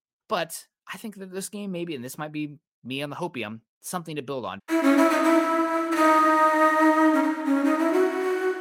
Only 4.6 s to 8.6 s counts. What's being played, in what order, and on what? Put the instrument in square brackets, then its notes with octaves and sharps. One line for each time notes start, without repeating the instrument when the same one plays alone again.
[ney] E4
C#4
E4
D#4
E4
E4
D#4
C#4
D#4
C#4
D#4
E4
F#4